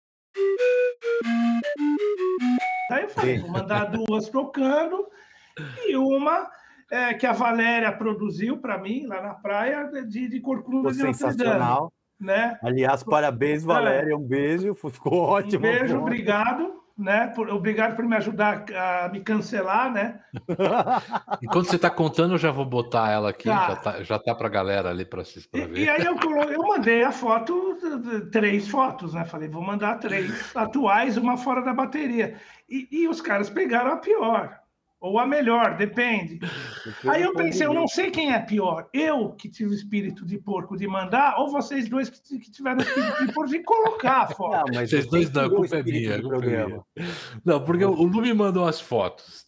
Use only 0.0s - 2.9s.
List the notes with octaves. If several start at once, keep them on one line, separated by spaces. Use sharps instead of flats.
G4
B4
A#4
A#3
D5
D4
G#4
F#4
B3
F#5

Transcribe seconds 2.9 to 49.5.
Aí eu falei, Sim. vou mandar duas tocando e uma é, que a Valéria produziu para mim lá na praia de, de Corcunda de Sensacional. Né? Aliás, parabéns, é. Valéria. Um beijo, ficou ótimo. Um beijo, obrigado. Né, por, obrigado por me ajudar a me cancelar, né? Enquanto você está contando, eu já vou botar ela aqui, tá. já tá, já tá para a galera ali para ver. E, e, aí eu, eu mandei a foto, três fotos, né? Falei, vou mandar três atuais, uma fora da bateria. E, e os caras pegaram a pior. Ou a melhor, depende. Aí eu pensei, eu não sei quem é pior. Eu, que tive o espírito de porco de mandar, ou vocês dois que, que tiveram o espírito de porco de colocar a foto. Não, mas vocês dois não, a culpa é minha. Culpa é minha. Não, porque o Lu me mandou as fotos.